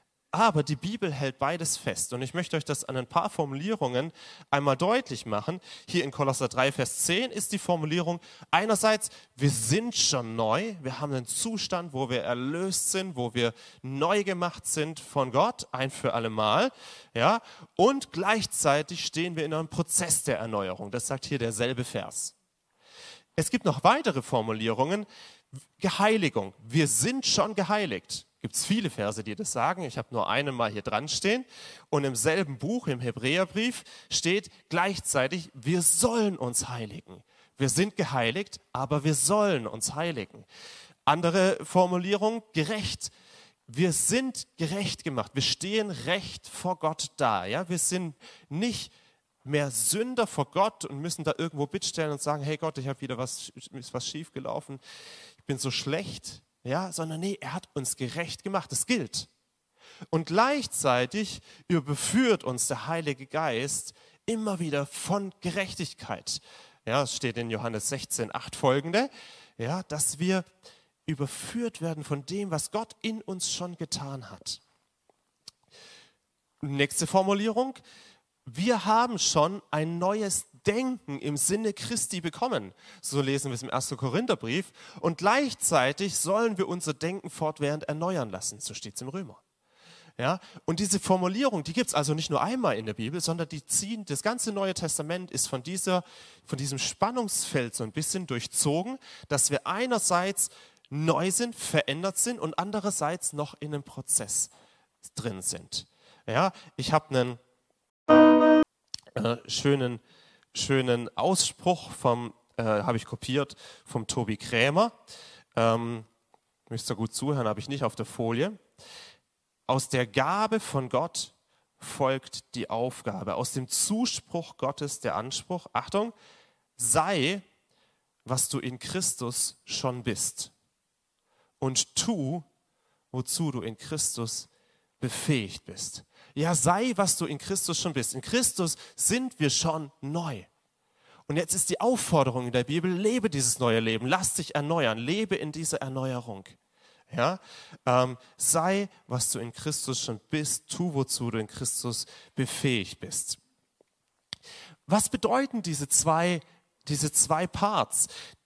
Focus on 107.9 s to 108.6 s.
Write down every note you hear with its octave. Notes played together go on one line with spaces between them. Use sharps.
B3 D#4
D#4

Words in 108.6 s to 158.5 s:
äh, schönen, schönen Ausspruch vom, äh, habe ich kopiert vom Tobi Krämer. Ähm, müsst ihr gut zuhören, habe ich nicht auf der Folie. Aus der Gabe von Gott folgt die Aufgabe. Aus dem Zuspruch Gottes der Anspruch, Achtung, sei, was du in Christus schon bist. Und tu, wozu du in Christus befähigt bist. Ja, sei, was du in Christus schon bist. In Christus sind wir schon neu. Und jetzt ist die Aufforderung in der Bibel, lebe dieses neue Leben, lass dich erneuern, lebe in dieser Erneuerung. Ja? Ähm, sei, was du in Christus schon bist, tu, wozu du in Christus befähigt bist. Was bedeuten diese zwei, diese zwei Parts?